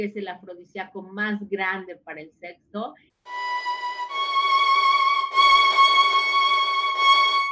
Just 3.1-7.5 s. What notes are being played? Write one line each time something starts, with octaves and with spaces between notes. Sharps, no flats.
B5
C#6
C#6
C#6
C#6
C#6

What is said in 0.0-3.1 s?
es el afrodisíaco más grande para el sexo.